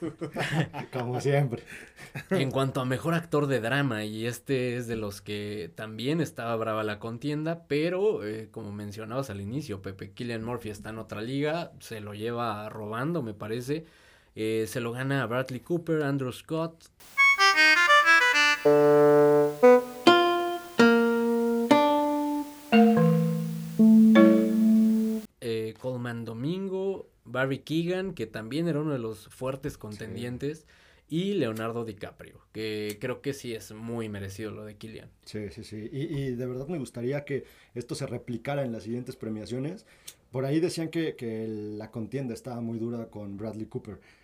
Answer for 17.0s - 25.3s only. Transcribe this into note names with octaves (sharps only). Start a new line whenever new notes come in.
C#6
G4
D#4
F4
D5
E4
B4
D4
D3
B3
F4
A#3
D4
A3 A#4 F5
E3
A3
G3 E4 C#5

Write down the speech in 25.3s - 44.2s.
eh, Coleman Domingo, Barry Keegan, que también era uno de los fuertes contendientes. Sí y Leonardo DiCaprio, que creo que sí es muy merecido lo de Killian. Sí, sí, sí. Y, y, de verdad me gustaría que esto se replicara en las siguientes premiaciones. Por ahí decían que, que la contienda estaba muy dura con Bradley Cooper.